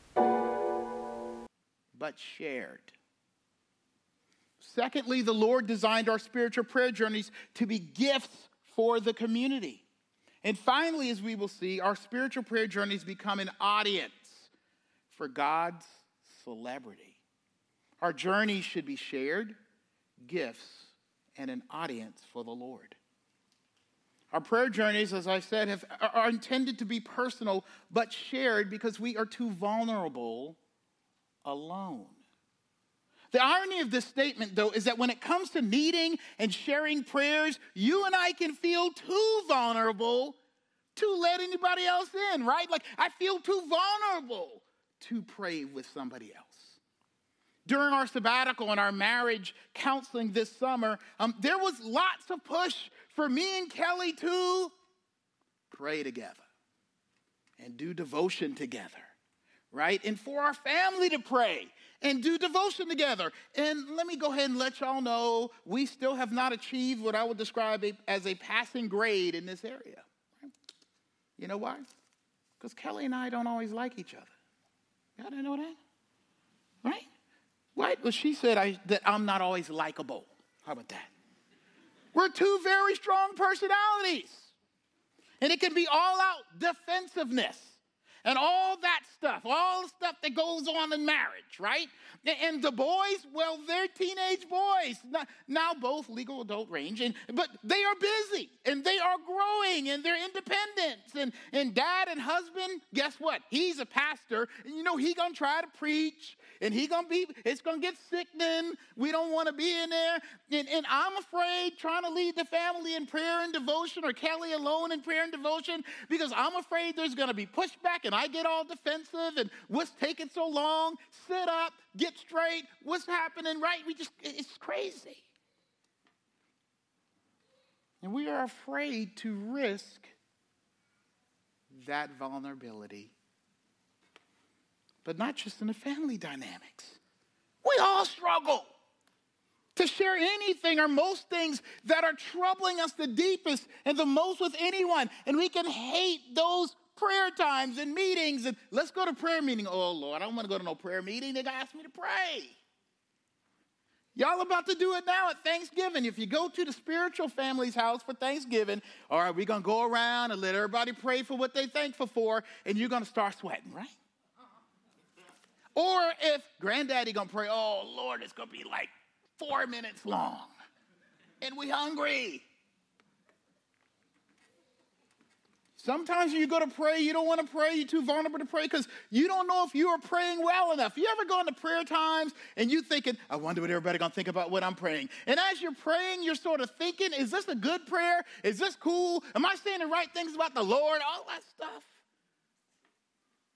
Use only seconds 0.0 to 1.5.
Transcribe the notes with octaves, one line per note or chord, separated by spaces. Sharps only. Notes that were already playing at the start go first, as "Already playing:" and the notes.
A#3 F4 G#4 B4 D5 F#5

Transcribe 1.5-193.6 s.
but shared. Secondly, the Lord designed our spiritual prayer journeys to be gifts for the community. And finally, as we will see, our spiritual prayer journeys become an audience for God's celebrity. Our journeys should be shared, gifts, and an audience for the Lord. Our prayer journeys, as I said, have, are intended to be personal but shared because we are too vulnerable alone. The irony of this statement, though, is that when it comes to needing and sharing prayers, you and I can feel too vulnerable to let anybody else in, right? Like, I feel too vulnerable to pray with somebody else. During our sabbatical and our marriage counseling this summer, um, there was lots of push for me and Kelly to pray together and do devotion together, right? And for our family to pray and do devotion together. And let me go ahead and let y'all know we still have not achieved what I would describe as a passing grade in this area. You know why? Because Kelly and I don't always like each other. Y'all didn't know that? Right? Right? Well, she said I, that I'm not always likable. How about that? We're two very strong personalities. And it can be all out defensiveness and all that stuff, all the stuff that goes on in marriage, right? And the boys, well, they're teenage boys, now both legal adult range, and, but they are busy and they are growing and they're independent. And, and dad and husband, guess what? He's a pastor, and you know, he gonna try to preach and he gonna be, it's gonna get sickening. We don't wanna be in there. And, and I'm afraid trying to lead the family in prayer and devotion or Kelly alone in prayer and devotion because I'm afraid there's gonna be pushback and I get all defensive and what's taking so long? Sit up, get straight. What's happening, right? We just, it's crazy. And we are afraid to risk that vulnerability but not just in the family dynamics. We all struggle to share anything or most things that are troubling us the deepest and the most with anyone. And we can hate those prayer times and meetings. And let's go to prayer meeting. Oh, Lord, I don't want to go to no prayer meeting. They asked me to pray. Y'all about to do it now at Thanksgiving. If you go to the spiritual family's house for Thanksgiving, all right, we're to go around and let everybody pray for what they're thankful for, and you're to start sweating, right? Or if granddaddy gonna pray, oh Lord, it's gonna be like four minutes long. And we hungry. Sometimes when you go to pray, you don't want to pray, you're too vulnerable to pray because you don't know if you are praying well enough. You ever go into prayer times and you thinking, I wonder what everybody gonna think about what I'm praying. And as you're praying, you're sort of thinking, is this a good prayer? Is this cool? Am I saying the right things about the Lord? All that stuff.